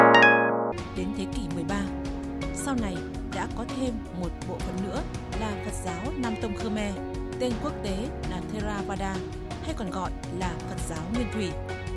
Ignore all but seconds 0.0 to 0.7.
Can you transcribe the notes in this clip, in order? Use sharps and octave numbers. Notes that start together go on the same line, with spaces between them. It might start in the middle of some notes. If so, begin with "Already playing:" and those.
Already playing: A#2 G#3 C#4
A#5
G#5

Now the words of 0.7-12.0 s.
đến thế kỷ 13. Sau này đã có thêm một bộ phận nữa là Phật giáo Nam Tông Khmer, tên quốc tế là Theravada hay còn gọi là Phật giáo Nguyên Thủy.